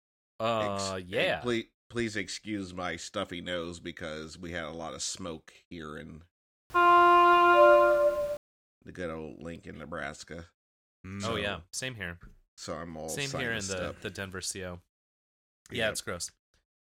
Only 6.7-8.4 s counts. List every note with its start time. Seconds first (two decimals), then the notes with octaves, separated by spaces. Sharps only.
6.75 F4
7.54 D5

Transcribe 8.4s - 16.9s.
the good old Lincoln, Nebraska. Mm. oh yeah, same here. So I'm all Same here in the the Denver CO. Yeah, Yep. it's gross.